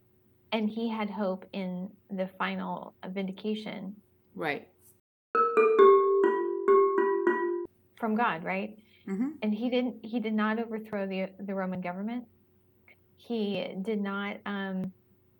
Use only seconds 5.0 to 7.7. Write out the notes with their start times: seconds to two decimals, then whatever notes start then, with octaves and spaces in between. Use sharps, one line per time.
5.35 A#4
5.57 A4
5.79 G4
6.24 F4
6.68 G4
6.98 F4
7.27 F4